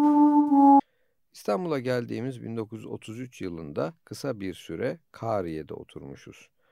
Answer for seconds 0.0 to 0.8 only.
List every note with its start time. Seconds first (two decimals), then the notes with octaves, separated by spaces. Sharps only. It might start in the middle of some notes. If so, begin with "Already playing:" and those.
Already playing: D4
0.49 C#4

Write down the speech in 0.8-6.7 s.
İstanbul'a geldiğimiz 1933 yılında kısa bir süre Kariye'de oturmuşuz.